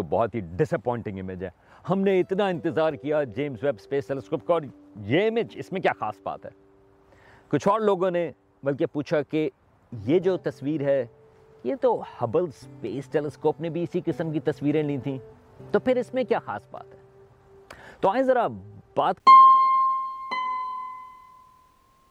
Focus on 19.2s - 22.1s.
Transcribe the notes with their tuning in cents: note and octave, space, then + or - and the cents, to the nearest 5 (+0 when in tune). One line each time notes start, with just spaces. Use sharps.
C6 +20
C6 -45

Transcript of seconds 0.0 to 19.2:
بہت ہی ڈس اپوائنٹنگ امیج ہے۔ ہم نے اتنا انتظار کیا جیمز ویب اسپیس ٹیلیسکوپ کا اور یہ امیج اس میں کیا خاص بات ہے؟ کچھ اور لوگوں نے بلکہ پوچھا کہ یہ جو تصویر ہے، یہ تو ہبل اسپیس ٹیلیسکوپ نے بھی اسی قسم کی تصویریں لی تھیں۔ تو پھر اس میں کیا خاص بات ہے؟ تو آئیں ذرا بات